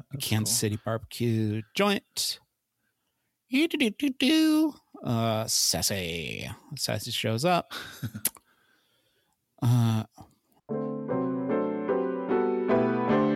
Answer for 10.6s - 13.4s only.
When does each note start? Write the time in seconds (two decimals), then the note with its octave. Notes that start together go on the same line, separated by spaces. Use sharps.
10.69 D3 A3 C4
11.08 C3 F#3 C4 G4 B4
11.49 F#3 A3 D4 A4 C5
11.88 F#3 C4 G4 B4
12.28 G3 B3 F#4 A4
12.68 B2 A3 E4 G4 B4
13.08 D3 A3 D4 G4 C5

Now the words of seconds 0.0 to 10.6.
That's Kansas cool. City barbecue joint. Do-do-do-do-do. Uh, Sassy. Sassy shows up. uh, what